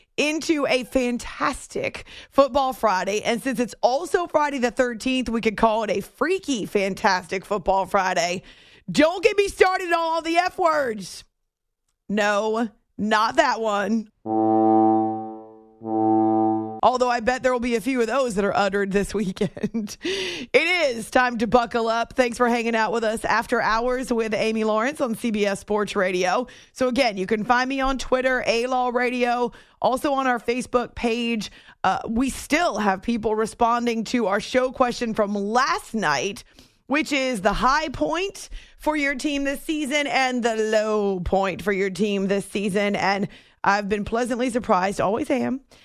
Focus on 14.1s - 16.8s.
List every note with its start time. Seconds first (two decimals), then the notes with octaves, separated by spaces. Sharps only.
14.26 A2
15.83 A2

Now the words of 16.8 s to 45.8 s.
Although I bet there will be a few of those that are uttered this weekend. it is time to buckle up. Thanks for hanging out with us after hours with Amy Lawrence on CBS Sports Radio. So again, you can find me on Twitter, A Law Radio, also on our Facebook page. Uh, we still have people responding to our show question from last night which is the high point for your team this season and the low point for your team this season. And I've been pleasantly surprised, always am,